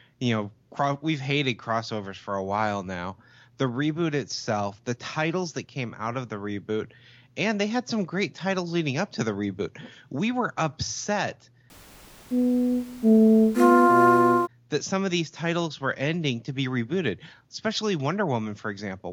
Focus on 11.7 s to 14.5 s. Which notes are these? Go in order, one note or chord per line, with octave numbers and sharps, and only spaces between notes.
B3
A3
B3 F4
B2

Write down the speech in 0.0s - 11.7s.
you know, cro- we've hated crossovers for a while now. The reboot itself, the titles that came out of the reboot, and they had some great titles leading up to the reboot. We were upset